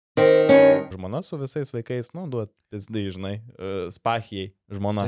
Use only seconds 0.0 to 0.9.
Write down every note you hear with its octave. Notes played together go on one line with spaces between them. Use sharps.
D#3 C4
G2 C#4